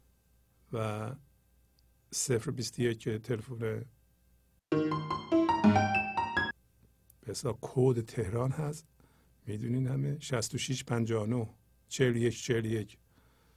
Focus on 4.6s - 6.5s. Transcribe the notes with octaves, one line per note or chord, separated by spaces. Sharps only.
D#3
C6
C6
E4
A#5
G#2
G5
E7
A#5
G#6